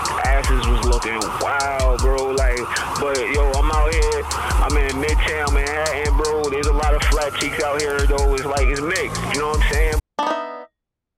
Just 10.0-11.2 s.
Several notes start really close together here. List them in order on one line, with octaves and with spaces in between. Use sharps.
D4 B3 D#4 E5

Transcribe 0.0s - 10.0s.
asses was looking wild, bro. Like, but yo, I'm out here. I'm in Midtown Manhattan, bro. There's a lot of flat cheeks out here, though. It's like it's mixed, you know what I'm saying?